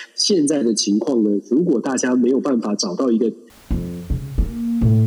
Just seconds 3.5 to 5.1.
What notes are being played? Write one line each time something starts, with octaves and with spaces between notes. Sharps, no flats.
F2
C#3
A#3
A2